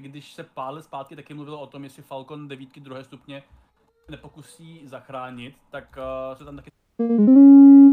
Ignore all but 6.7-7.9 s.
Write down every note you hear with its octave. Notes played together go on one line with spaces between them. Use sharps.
A#3
A#3
G#3
C4
C#4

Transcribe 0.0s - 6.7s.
když se pár zpátky taky mluvilo o tom, jestli Falcon 9 druhé stupně nepokusí zachránit, tak uh, se tam taky